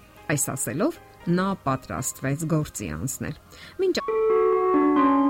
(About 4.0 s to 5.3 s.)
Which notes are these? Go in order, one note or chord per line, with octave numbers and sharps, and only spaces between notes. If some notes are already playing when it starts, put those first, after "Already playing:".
Already playing: C#6
A4
F#4
F#4
D4
C#4 C6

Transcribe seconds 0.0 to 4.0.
Այս ասելով նա պատրաստվեց գործի անցնել։ Մինչ